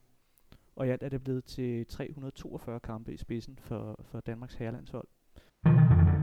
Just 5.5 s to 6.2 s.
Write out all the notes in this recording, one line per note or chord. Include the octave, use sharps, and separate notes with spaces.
B2 D#3 F3
D#3
F2 D3
D#3
D3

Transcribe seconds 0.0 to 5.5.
Øh, og i alt er det blevet til 342 kampe i spidsen for, for Danmarks herrelandshold.